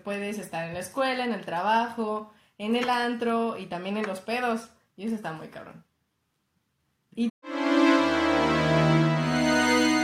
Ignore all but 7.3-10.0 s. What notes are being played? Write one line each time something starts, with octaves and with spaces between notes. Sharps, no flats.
C#4 D4 E4 C5
D#2 D#3 E4
B3 D#4 F#6 C7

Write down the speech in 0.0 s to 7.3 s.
puedes estar en la escuela, en el trabajo, en el antro y también en los pedos. Y eso está muy cabrón. Y,